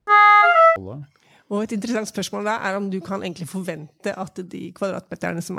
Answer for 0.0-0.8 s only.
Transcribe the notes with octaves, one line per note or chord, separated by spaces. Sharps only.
G#4
F5
E5